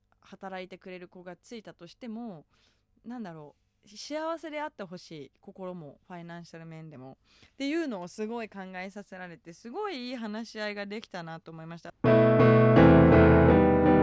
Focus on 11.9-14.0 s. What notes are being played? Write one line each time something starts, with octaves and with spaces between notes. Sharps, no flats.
B2 A3 E4
B2 A3 E4
E2 C3 E3 A3 C4
E2 C3 E3 A3 C4
D#3 G3 B3
D#3 G3 B3